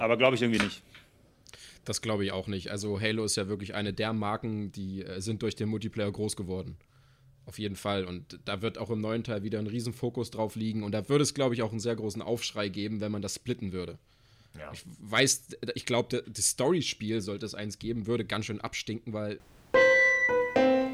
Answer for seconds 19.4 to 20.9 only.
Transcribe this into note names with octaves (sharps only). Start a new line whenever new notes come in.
C5 B6
B4
C4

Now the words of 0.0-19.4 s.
Ne? Aber glaube ich irgendwie nicht. Das glaube ich auch nicht. Also Halo ist ja wirklich eine der Marken, die äh, sind durch den Multiplayer groß geworden. Auf jeden Fall. Und da wird auch im neuen Teil wieder ein Riesenfokus drauf liegen. Und da würde es, glaube ich, auch einen sehr großen Aufschrei geben, wenn man das splitten würde. Ja. Ich weiß, ich glaube, das Story-Spiel, sollte es eins geben, würde ganz schön abstinken, weil